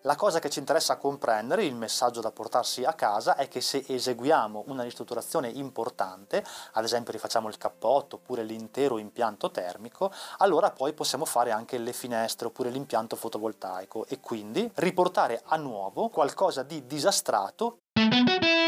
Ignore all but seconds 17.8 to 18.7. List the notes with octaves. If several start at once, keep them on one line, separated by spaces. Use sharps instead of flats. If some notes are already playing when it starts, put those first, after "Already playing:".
A3
B3
F#4
E4